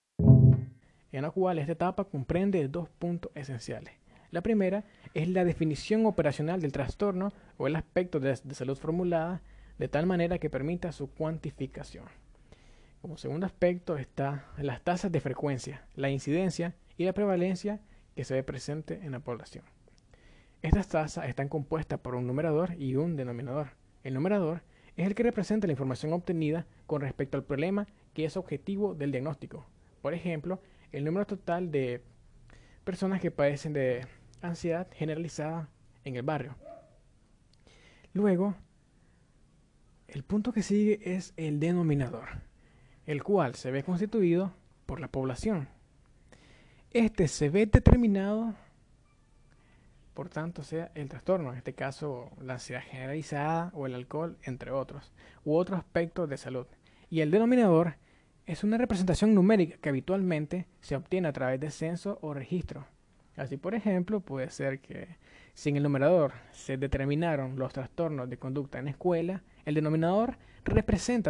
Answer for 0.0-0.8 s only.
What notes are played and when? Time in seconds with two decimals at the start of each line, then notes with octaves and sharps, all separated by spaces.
0.19 E2
0.23 A2
0.28 C3